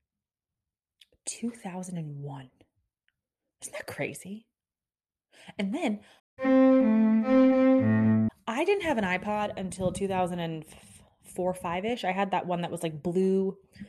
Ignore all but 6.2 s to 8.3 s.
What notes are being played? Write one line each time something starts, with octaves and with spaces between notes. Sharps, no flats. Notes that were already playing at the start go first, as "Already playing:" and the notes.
C4
A3
C4
C4
A2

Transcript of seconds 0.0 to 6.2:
2001. Isn't that crazy? And then